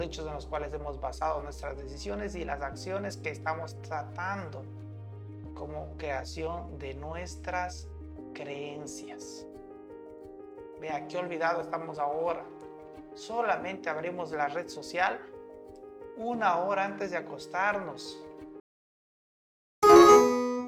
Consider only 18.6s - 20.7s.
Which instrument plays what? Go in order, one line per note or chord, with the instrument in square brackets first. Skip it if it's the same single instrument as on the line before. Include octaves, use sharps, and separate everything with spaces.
[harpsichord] G#4
F4
C#5
G#4
B3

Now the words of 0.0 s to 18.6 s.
hechos en los cuales hemos basado nuestras decisiones y las acciones que estamos tratando como creación de nuestras creencias. Vea qué olvidado estamos ahora. Solamente abrimos la red social una hora antes de acostarnos.